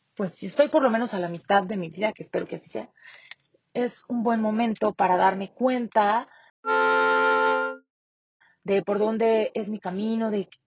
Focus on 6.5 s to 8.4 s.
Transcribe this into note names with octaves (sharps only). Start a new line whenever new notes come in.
C4 A4 F6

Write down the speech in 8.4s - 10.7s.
de por dónde es mi camino, de